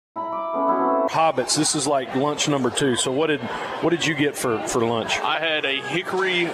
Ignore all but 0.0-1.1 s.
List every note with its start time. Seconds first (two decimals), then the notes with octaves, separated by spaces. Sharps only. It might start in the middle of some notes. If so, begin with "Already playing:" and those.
0.16 E4 A#5 B5
0.32 D6
0.53 A3 B3 C#4
0.67 A3 E4 F#4 A4
0.79 C4